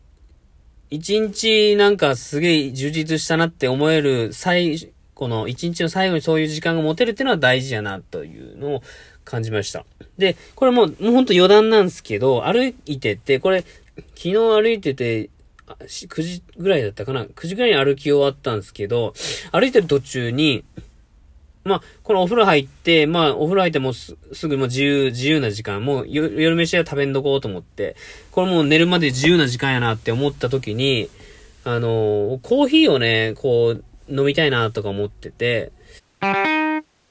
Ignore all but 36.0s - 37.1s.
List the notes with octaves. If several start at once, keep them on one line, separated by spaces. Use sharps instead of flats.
G3
G3
D#4